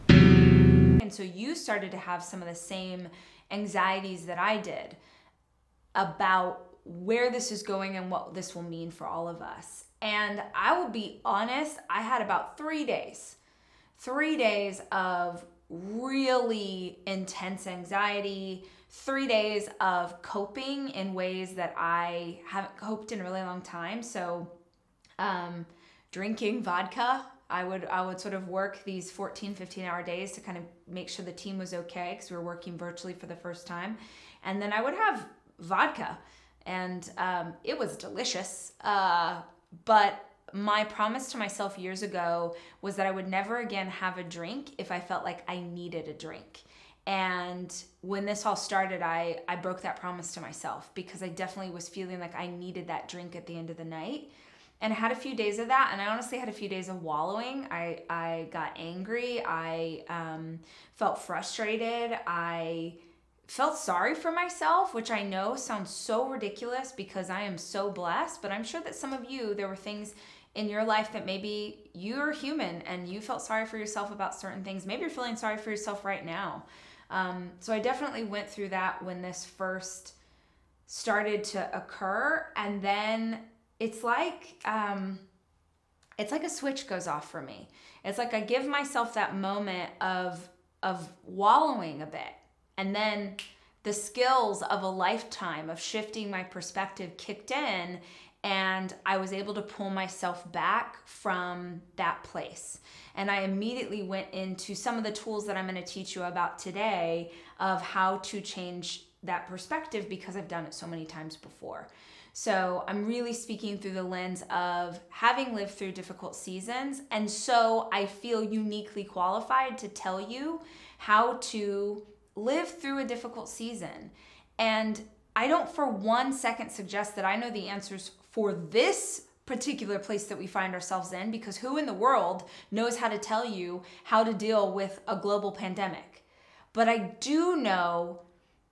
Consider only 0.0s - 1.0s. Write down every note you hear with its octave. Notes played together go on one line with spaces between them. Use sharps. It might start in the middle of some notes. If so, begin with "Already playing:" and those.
E2 C3 F#3